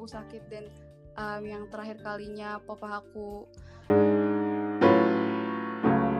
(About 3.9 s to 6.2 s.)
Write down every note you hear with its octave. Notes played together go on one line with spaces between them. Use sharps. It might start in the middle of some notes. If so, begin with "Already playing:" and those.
Already playing: G#2 G#3 D4 G#4
A2 F#3 C#4 F4 B4
C#2 C#3 F#3 A3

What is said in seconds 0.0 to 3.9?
aku sakit dan um, yang terakhir kalinya papa aku